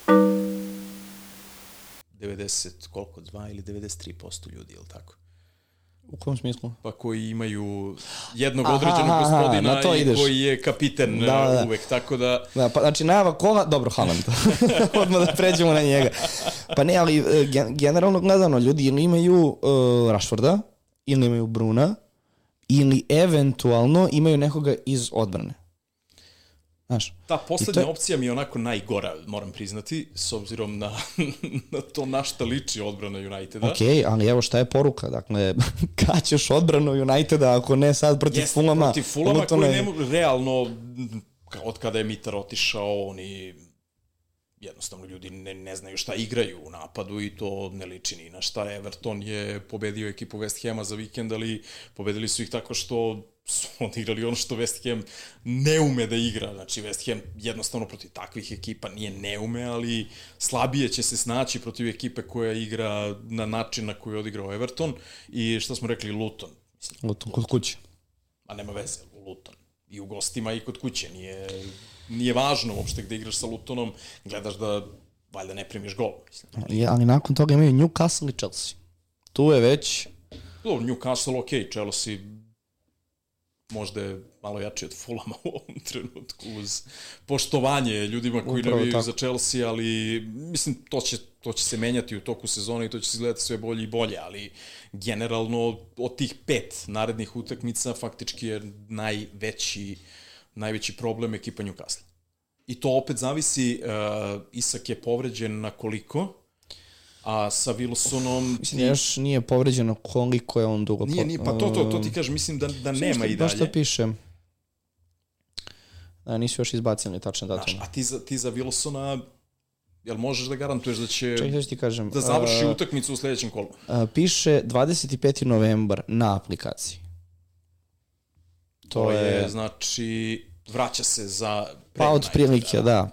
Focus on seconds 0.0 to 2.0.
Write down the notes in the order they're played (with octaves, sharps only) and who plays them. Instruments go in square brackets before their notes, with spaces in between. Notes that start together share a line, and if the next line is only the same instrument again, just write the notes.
[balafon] G3 D#4 B4 D6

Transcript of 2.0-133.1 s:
90, koliko, 2 ili 93% ljudi, ili tako? U kom smislu? Pa koji imaju jednog Aha, određenog aha, gospodina na to i ideš. koji je kapiten Da, da, da. uvek, tako da... Da, pa, znači najava kola, dobro, Haaland. Odmah da pređemo na njega. Pa ne, ali e, gen, generalno gledano, ljudi ili imaju uh, Rashforda, ili imaju Bruna, ili eventualno imaju nekoga iz odbrane. Znaš, Ta poslednja to opcija mi je onako najgora, moram priznati, s obzirom na, na to na šta liči odbrana Uniteda. ok, ali evo šta je poruka, dakle, kad ćeš odbranu Uniteda, ako ne sad protiv Jeste, Fulama, protiv Fulama koji ne mogu, realno, od kada je Mitar otišao, oni jednostavno ljudi ne, ne znaju šta igraju u napadu i to ne liči ni na šta. Everton je pobedio ekipu West Hama za vikend, ali pobedili su ih tako što su odigrali ono što West Ham ne ume da igra. Znači, West Ham jednostavno protiv takvih ekipa nije ne ume, ali slabije će se snaći protiv ekipe koja igra na način na koji je odigrao Everton i šta smo rekli, Luton. Mislim, Luton kod kuće. a nema veze, Luton. I u gostima i kod kuće. Nije, nije važno uopšte gde igraš sa Lutonom, gledaš da valjda ne primiš gol. Mislim. Je, ali nakon toga imaju Newcastle i Chelsea. Tu je već... Dobro, Newcastle ok, Chelsea možda je malo jači od Fulama u ovom trenutku uz poštovanje ljudima koji Upravo navijaju tako. za Chelsea, ali mislim to će, to će se menjati u toku sezone i to će se izgledati sve bolje i bolje, ali generalno od tih pet narednih utakmica faktički je najveći, najveći problem ekipa Newcastle. I to opet zavisi, uh, Isak je povređen na koliko, a sa Wilsonom Mislim da još nije povređeno koliko je on dugo... Nije, nije, pa to, to, to ti kažem, mislim da, da nema i Baš dalje. da piše. Da, nisu još izbacili tačan datum. Znaš, a ti za, ti za Wilsona, jel možeš da garantuješ da će Čekaj, da ti kažem. da završi a, utakmicu u sledećem kolu? a, piše 25. novembar na aplikaciji. To je, znači, vraća se za Pa od prilike, da.